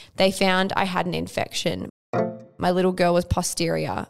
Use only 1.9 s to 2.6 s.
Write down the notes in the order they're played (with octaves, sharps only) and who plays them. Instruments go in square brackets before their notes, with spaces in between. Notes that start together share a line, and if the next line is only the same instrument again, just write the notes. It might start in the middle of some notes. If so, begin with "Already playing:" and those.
[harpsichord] A#2 F3 A3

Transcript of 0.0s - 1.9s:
They found I had an infection.